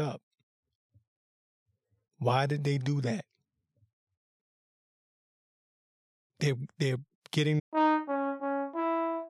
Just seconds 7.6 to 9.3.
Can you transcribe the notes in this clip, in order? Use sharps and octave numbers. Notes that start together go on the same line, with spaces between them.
D#4
C#4
C#4
E4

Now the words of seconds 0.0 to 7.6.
up. Why did they do that? They're, they're getting